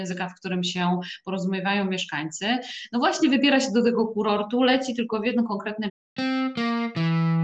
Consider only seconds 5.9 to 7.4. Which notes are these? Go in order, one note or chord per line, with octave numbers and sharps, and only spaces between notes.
C4
A#3
E3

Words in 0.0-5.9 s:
języka, w którym się porozumiewają mieszkańcy, no właśnie wybiera się do tego kurortu, leci tylko w jedno konkretne